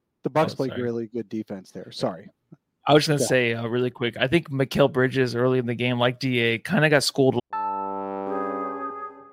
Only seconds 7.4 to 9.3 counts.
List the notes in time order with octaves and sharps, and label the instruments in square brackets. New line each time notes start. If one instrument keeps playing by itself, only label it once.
[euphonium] G2 [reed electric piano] A5 E6
[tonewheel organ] C#4 G4 [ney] G#4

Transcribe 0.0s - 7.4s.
The Bucks Oh, played sorry. really good defense there. Sorry. I was gonna Yeah. say uh, really quick. I think Mikal Bridges early in the game, like Da, kind of got schooled a